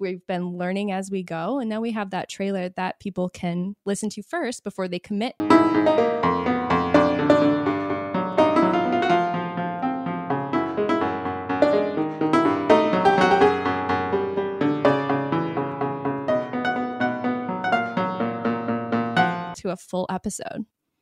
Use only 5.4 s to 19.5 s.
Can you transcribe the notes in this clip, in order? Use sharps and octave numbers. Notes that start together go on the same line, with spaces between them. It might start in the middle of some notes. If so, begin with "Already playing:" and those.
Already playing: G#2
G#2 E4
G#2
D#4
A#3
F2
B3
F2
F2 D4
D3
D4
D3
G2
G2
F#3
G2 D#4
E4
F#3
F4
B3
F4
F#4
F3 F4
F3
F3
C4
F3
C#3
F#2 E4
G#3
E4
F#2
F#2
F#2
D4
G#3
D#3
D#3
E4
G2
A3 D#4
F#3
G4
F#3 F#4
G4
F#2 G#4
F#2
F#2
G3
G3
D3
C#3 D5
C#3
E3
C#3
C#3
C#3
B2 D#5
B3
F#5
B3
B2 F#5
B3
F#3
F#5
A#2 F5
F#3
A#2
A#2
A#2
A#2
F3 F#5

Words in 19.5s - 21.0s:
to a full episode.